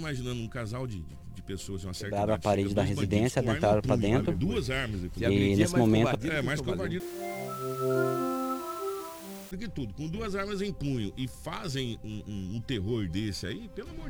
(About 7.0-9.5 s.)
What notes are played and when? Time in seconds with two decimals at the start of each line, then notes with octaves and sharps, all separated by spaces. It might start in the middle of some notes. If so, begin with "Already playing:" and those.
Already playing: F4
7.12 G3
7.19 F5
7.33 C3
7.47 E6
7.53 C3
7.74 C3 E6
7.89 F6
7.95 F4
8.02 E6
8.15 C4
8.37 F4
8.58 E4
8.79 G4
8.99 E4
9.21 G3